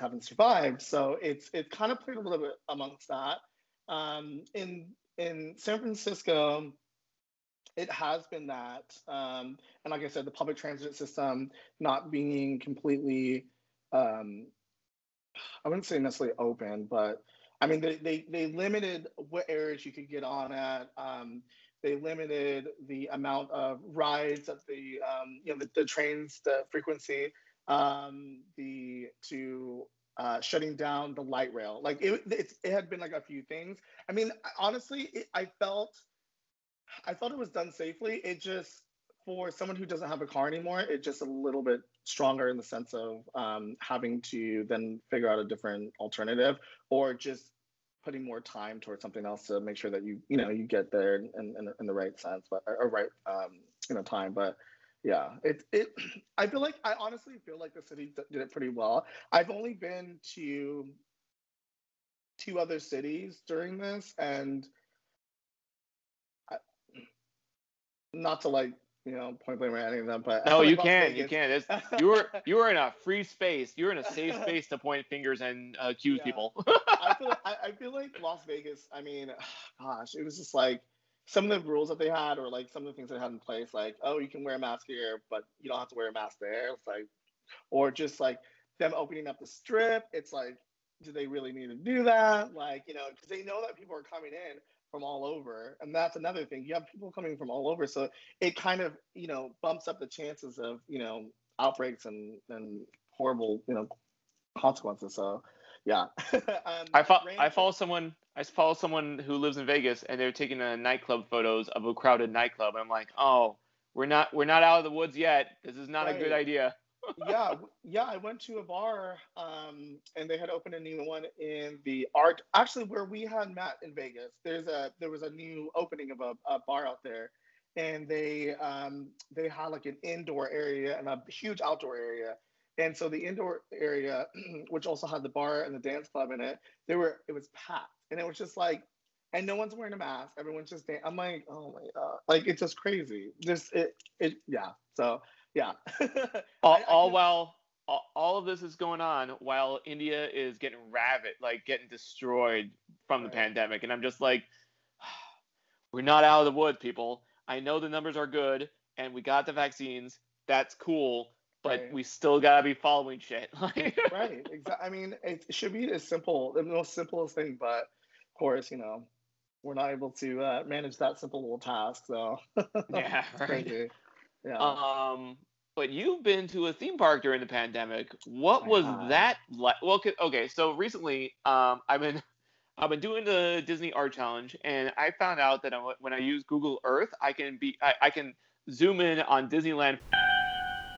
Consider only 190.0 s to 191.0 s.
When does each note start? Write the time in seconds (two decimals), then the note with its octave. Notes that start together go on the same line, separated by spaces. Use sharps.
190.13 F#5 G5